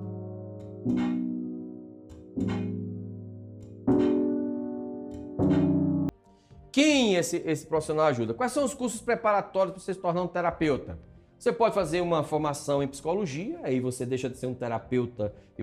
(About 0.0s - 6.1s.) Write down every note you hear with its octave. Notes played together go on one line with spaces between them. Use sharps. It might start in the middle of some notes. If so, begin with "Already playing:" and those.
Already playing: G#2 F#3
B2 F#3 B3 D#4
G#2 F#3 B3
B2 G#3 D4 F#4
F#2 D#3 F#3 D4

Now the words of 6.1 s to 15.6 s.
Quem esse, esse profissional ajuda? Quais são os cursos preparatórios para você se tornar um terapeuta? Você pode fazer uma formação em psicologia, aí você deixa de ser um terapeuta e